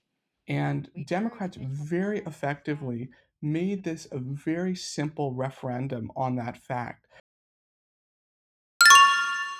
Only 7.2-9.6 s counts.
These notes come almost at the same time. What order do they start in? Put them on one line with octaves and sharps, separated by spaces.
F6 A6 C#6 F7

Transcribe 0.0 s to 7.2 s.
And Democrats very effectively made this a very simple referendum on that fact.